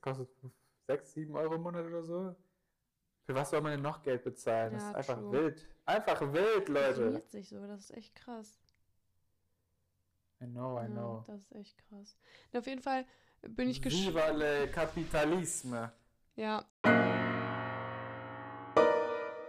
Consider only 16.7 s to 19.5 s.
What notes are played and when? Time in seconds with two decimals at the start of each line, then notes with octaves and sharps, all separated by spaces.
16.84 A#1 F#2 A#3 D#5 F#6 C7
18.77 A#4 B4 D5 D#5 D6